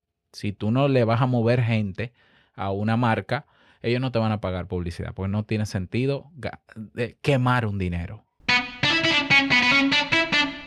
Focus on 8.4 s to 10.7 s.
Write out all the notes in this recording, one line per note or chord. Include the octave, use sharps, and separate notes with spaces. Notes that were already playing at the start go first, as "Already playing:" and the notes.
B3
D4
E4
E4
D4
C#4
B3
B3
C#4
D4
E4
D4